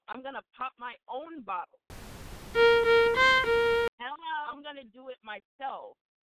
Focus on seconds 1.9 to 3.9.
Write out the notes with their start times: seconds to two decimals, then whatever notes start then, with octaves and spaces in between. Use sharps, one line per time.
2.56 A#4
2.86 A#4
3.17 C5
3.46 A#4